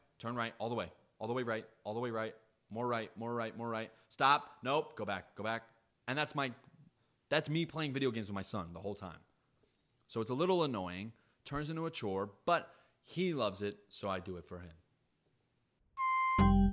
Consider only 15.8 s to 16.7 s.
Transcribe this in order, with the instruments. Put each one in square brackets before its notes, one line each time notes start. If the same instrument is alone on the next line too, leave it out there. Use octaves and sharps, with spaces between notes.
[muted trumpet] C6
[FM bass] F1 [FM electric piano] G3 G5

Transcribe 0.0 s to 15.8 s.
Turn right, all the way. All the way right, all the way right. More right, more right, more right. Stop. Nope. Go back, go back. And that's my, that's me playing video games with my son the whole time. So it's a little annoying, turns into a chore, but he loves it, so I do it for him.